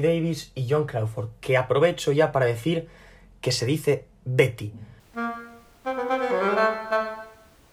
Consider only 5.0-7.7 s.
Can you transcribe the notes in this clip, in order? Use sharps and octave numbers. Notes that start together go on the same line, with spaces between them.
A#3
C4
B3
C4
B3
F#3
G3
G#3
A3
A3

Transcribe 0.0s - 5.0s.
Davis y John Crawford, que aprovecho ya para decir que se dice Betty,